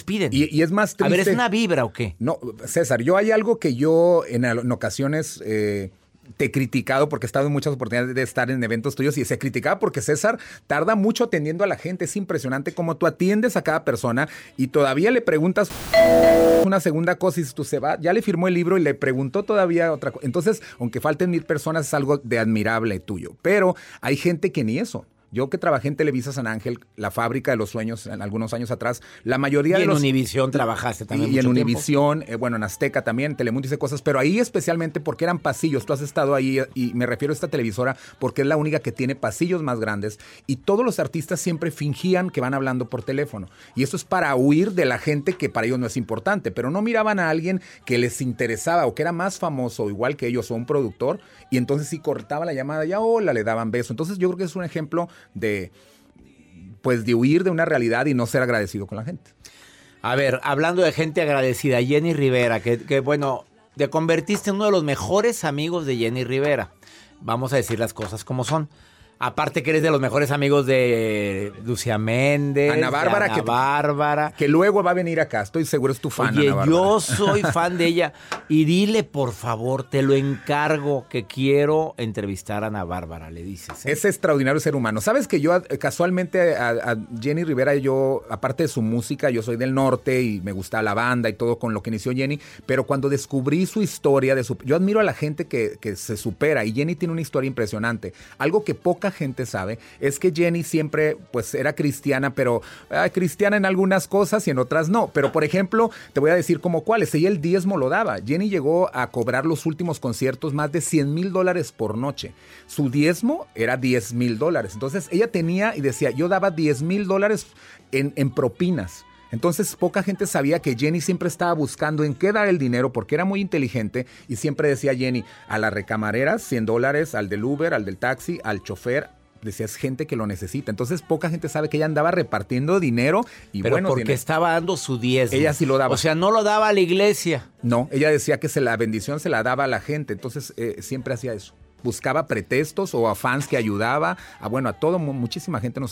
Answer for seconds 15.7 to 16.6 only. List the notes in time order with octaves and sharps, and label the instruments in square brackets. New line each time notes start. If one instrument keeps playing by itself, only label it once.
[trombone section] A2 E3 B3 D4 [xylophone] E5
[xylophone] E5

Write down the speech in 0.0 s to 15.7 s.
piden. Y, y es más a triste. ver, ¿es una vibra o qué? No, César, yo hay algo que yo en, ocasiones eh, te he criticado porque he estado en muchas oportunidades de estar en eventos tuyos y se criticaba porque César tarda mucho atendiendo a la gente. Es impresionante cómo tú atiendes a cada persona y todavía le preguntas